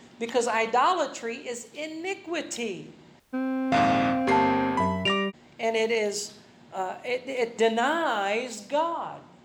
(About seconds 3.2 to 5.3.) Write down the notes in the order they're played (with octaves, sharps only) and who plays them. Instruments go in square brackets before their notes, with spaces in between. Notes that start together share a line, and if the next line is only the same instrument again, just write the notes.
[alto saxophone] C4
[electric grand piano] A#1 D#2 G#2 [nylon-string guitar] F5
[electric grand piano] G1 A#3 C7 [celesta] G4 A5
[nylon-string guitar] F#2 E5 [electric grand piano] B5
[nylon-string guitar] G3 [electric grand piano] D6 A#6 D7 [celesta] F7